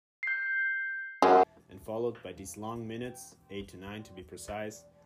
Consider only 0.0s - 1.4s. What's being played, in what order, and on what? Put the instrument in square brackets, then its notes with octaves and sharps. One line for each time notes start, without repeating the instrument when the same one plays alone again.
[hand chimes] G6 C7
[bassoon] F#2 [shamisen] G#3 [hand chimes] F#5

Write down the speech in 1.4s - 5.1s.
And followed by these long minutes, 8 to 9 to be precise,